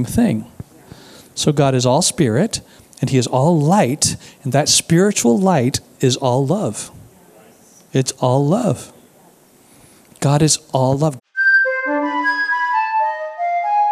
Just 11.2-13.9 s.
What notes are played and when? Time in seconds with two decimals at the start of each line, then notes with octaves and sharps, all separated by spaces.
11.34 G6
11.63 C5
11.85 D4
12.02 B5
12.24 G#6
12.49 B5
12.72 A5
13.00 D#5
13.37 F5
13.63 G#5